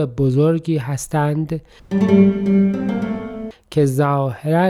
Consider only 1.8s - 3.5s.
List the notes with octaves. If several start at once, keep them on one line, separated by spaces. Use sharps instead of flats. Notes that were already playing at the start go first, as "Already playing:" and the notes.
G3
A3
G3
G3
C4
A#3
A3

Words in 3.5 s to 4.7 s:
که ظاهرا